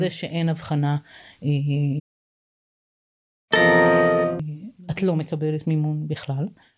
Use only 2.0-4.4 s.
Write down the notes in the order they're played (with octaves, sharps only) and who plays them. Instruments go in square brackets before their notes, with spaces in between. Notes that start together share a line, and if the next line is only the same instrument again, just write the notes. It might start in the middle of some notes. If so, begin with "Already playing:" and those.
[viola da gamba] E2 C3 F3 [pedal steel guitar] A4 A#4 A#5 [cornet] D#5